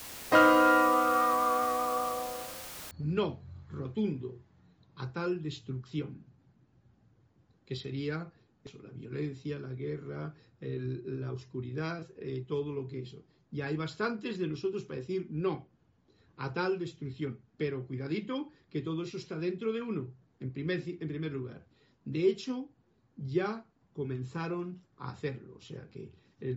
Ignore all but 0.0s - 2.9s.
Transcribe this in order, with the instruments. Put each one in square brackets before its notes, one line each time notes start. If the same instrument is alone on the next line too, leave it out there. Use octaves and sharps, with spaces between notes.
[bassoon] B3 [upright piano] D#4 D#5 [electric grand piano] C5 B5 F6 [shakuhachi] D6